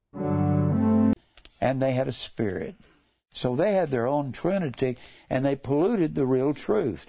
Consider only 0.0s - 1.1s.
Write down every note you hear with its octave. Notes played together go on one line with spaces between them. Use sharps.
G2 D3 F#3
G2 A3 C4